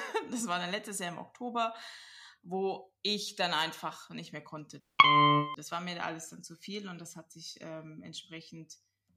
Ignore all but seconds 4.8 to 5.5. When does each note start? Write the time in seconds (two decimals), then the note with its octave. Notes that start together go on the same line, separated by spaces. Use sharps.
5.00 C#6
5.04 D3 C6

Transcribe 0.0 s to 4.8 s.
das war dann letztes Jahr im Oktober, wo ich dann einfach nicht mehr konnte.